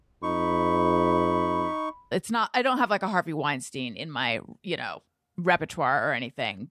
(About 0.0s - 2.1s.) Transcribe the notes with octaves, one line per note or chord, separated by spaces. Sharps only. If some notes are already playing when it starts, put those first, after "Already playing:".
F2 D#4 B5 C#6